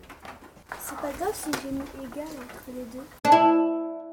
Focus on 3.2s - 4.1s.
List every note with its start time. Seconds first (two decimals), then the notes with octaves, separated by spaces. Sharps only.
3.25 D4
3.32 E4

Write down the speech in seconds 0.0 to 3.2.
C'est pas grave si j'ai mis égal entre les deux.